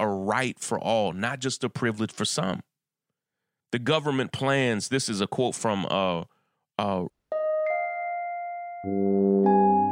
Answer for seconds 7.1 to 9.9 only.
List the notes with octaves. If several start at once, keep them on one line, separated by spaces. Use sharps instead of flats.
D#5
F5 C7
G2
C4 G#5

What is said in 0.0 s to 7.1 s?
a right for all, not just a privilege for some. The government plans, this is a quote from uh, uh,